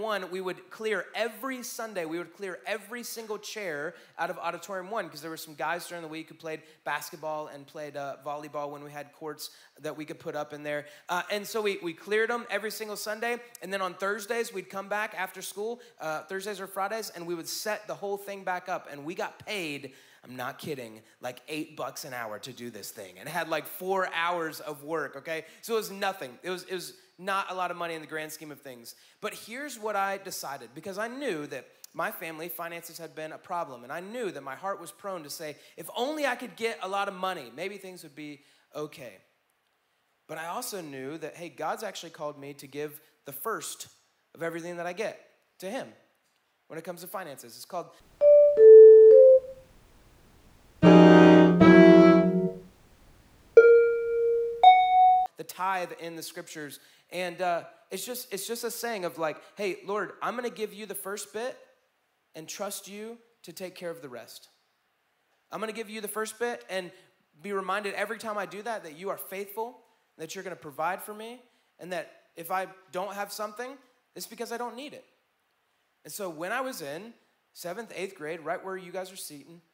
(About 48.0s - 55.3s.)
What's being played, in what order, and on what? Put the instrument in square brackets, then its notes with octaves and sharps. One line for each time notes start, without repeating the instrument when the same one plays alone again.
[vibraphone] D5
A4
C5
[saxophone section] F#2 G3 D#4 [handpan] F3 G#4
[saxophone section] E2 C#4 E4 [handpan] F#3 A#4 E5
[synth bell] A#4
F#5